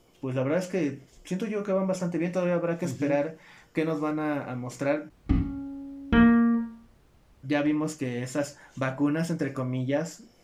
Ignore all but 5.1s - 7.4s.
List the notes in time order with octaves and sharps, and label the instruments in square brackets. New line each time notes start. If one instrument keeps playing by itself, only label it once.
[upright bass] C#4
A#3